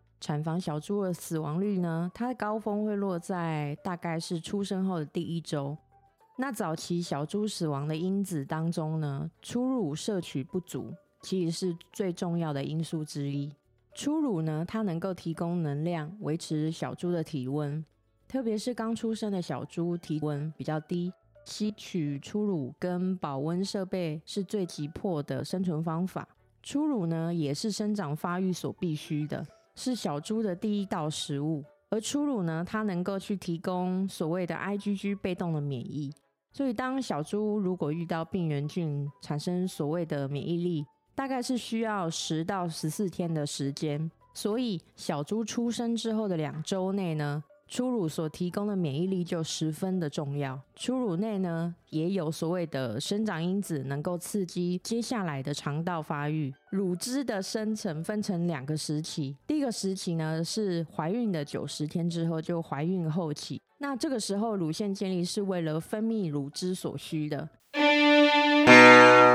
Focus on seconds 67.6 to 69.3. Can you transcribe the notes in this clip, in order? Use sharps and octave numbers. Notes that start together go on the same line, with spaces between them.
D4
B2 D#4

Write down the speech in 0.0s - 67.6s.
产房小猪的死亡率呢，它的高峰会落在大概是出生后的第一周。那早期小猪死亡的因子当中呢，初乳摄取不足其实是最重要的因素之一。初乳呢，它能够提供能量，维持小猪的体温，特别是刚出生的小猪体温比较低。吸取初乳跟保温设备是最急迫的生存方法。初乳呢，也是生长发育所必须的，是小猪的第一道食物。而初乳呢，它能够去提供所谓的 IgG 被动的免疫。所以，当小猪如果遇到病原菌，产生所谓的免疫力，大概是需要十到十四天的时间。所以，小猪出生之后的两周内呢？初乳所提供的免疫力就十分的重要。初乳内呢，也有所谓的生长因子，能够刺激接下来的肠道发育。乳汁的生成分成两个时期，第一个时期呢是怀孕的九十天之后，就怀孕后期。那这个时候乳腺建立是为了分泌乳汁所需的。